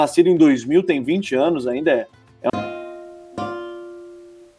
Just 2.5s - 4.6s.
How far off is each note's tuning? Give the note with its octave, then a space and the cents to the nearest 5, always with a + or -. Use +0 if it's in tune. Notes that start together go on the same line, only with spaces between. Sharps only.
C4 +10 F4 -5 D#5 +0
F4 +0 D5 +0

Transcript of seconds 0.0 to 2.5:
nascido em 2000, tem 20 anos ainda, é, é